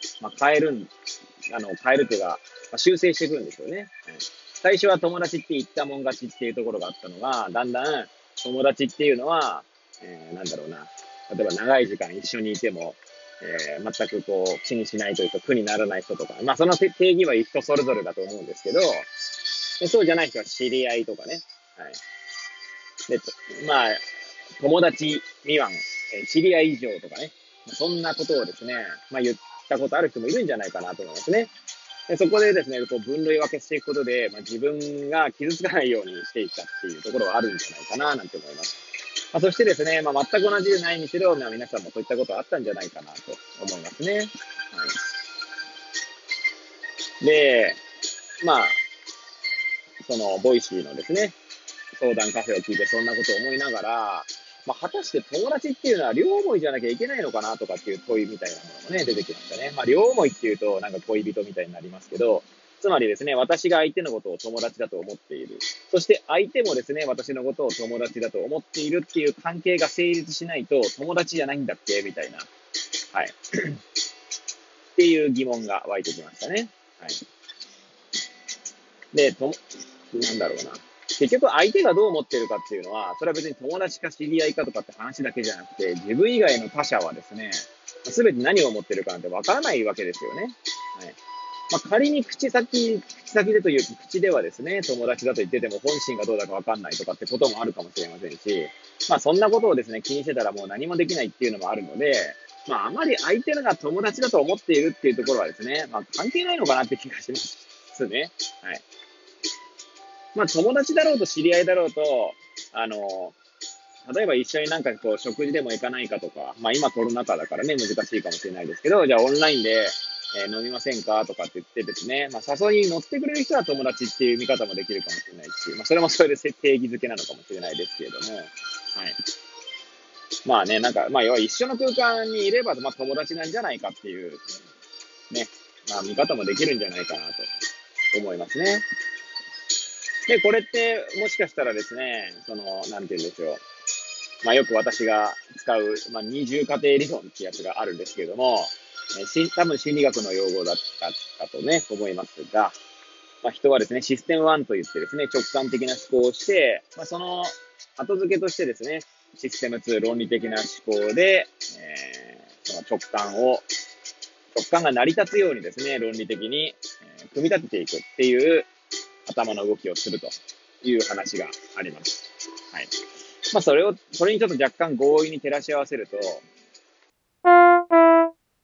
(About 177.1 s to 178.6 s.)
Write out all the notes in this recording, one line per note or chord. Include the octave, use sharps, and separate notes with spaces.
F4
E4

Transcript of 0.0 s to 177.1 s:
まあ、変えるんあの、変えるというか、まあ、修正していくんですよね。最初は友達って言ったもん勝ちっていうところがあったのが、だんだん友達っていうのは、えー、なんだろうな、例えば長い時間一緒にいても、えー、全くこう気にしないというか苦にならない人とか、まあその定義は人それぞれだと思うんですけど、そうじゃない人は知り合いとかね、はい。で、まあ、友達未満、え知り合い以上とかね、そんなことをですね、まあ言ったことある人もいるんじゃないかなと思いますね。でそこでですね、こう分類分けしていくことで、まあ、自分が傷つかないようにしていったっていうところはあるんじゃないかななんて思います。まあ、そしてですね、まあ、全く同じでないにしろ、まあ、皆さんもそういったことあったんじゃないかなと思いますね。はい。で、まあ、その、 Voicy のですね、相談カフェを聞いてそんなことを思いながら、まあ、果たして友達っていうのは両思いじゃなきゃいけないのかなとかっていう問いみたいなものもね、出てきましたね。まあ、両思いっていうとなんか恋人みたいになりますけど、つまりですね、私が相手のことを友達だと思っている。そして相手もですね、私のことを友達だと思っているっていう関係が成立しないと友達じゃないんだっけ？みたいな。はい。っていう疑問が湧いてきましたね。はい。で、と、なんだろうな。結局相手がどう思ってるかっていうのは、それは別に友達か知り合いかとかって話だけじゃなくて、自分以外の他者はですね、すべて何を思ってるかなんてわからないわけですよね。はい。まあ、仮に口先、口先でという口ではですね、友達だと言ってても本心がどうだかわかんないとかってこともあるかもしれませんし、まあそんなことをですね、気にしてたらもう何もできないっていうのもあるので、まああまり相手が友達だと思っているっていうところはですね、まあ関係ないのかなって気がしますね。はい。まあ友達だろうと知り合いだろうと、あの、例えば一緒になんかこう食事でも行かないかとか、まあ今コロナ禍だからね難しいかもしれないですけど、じゃあオンラインで、えー、飲みませんか？とかって言ってですね、まあ誘いに乗ってくれる人は友達っていう見方もできるかもしれないし、まあそれもそれで定義づけなのかもしれないですけれども、はい。まあね、なんか、まあ要は一緒の空間にいれば、まあ友達なんじゃないかっていう、ね、まあ見方もできるんじゃないかなと思いますね。で、これって、もしかしたらですね、その、なんて言うんでしょう。まあ、よく私が使う、まあ、二重過程理論ってやつがあるんですけれども、し多分心理学の用語だったかとね、思いますが、まあ、人はですね、システム1と言ってですね、直感的な思考をして、まあ、その 後付けとしてですね、システム2、論理的な 思考で、えー、その直感を、直感が成り立つようにですね、論理的に、え、組み立てていくっていう頭の動きをするという話があります。はい。まあ、それを、それにちょっと若干強引に照らし合わせると、